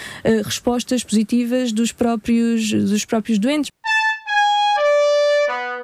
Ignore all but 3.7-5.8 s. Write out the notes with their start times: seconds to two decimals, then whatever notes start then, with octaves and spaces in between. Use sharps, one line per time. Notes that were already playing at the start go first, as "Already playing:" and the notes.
3.85 A5
4.28 G#5
4.77 D5
5.47 B3